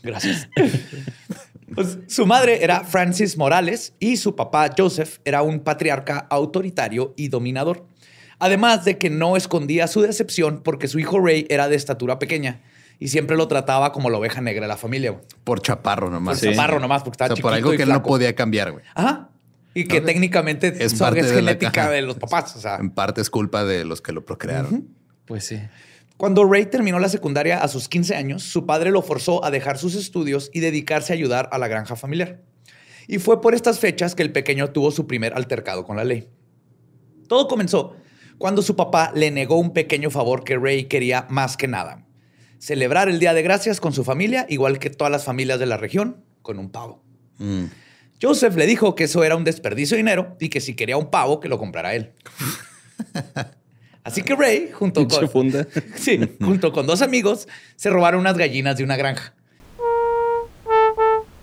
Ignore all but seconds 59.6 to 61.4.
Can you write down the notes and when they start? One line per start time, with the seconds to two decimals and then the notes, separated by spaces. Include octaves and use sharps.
59.81 A#4
60.69 A4
60.97 A4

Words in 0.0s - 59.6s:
Gracias. Pues, su madre era Francis Morales y su papá Joseph era un patriarca autoritario y dominador. Además de que no escondía su decepción porque su hijo Ray era de estatura pequeña y siempre lo trataba como la oveja negra de la familia. güey. Por chaparro nomás. Por chaparro nomás, porque O estaba sea, por chiquito algo y que él no flaco. podía cambiar, güey. Ajá. Y que técnicamente Es parte es de genética de los papás. O sea, En parte es culpa de los que lo procrearon. Pues sí. Cuando Ray terminó la secundaria a sus 15 años, su padre lo forzó a dejar sus estudios y dedicarse a ayudar a la granja familiar. Y fue por estas fechas que el pequeño tuvo su primer altercado con la ley. Todo comenzó cuando su papá le negó un pequeño favor que Ray quería más que nada. Celebrar el Día de Gracias con su familia, igual que todas las familias de la región, con un pavo. Mm. Joseph le dijo que eso era un desperdicio de dinero y que si quería un pavo, que lo comprara él. Así que Ray, junto con, funda. Sí, junto con dos amigos, se robaron unas gallinas de una granja.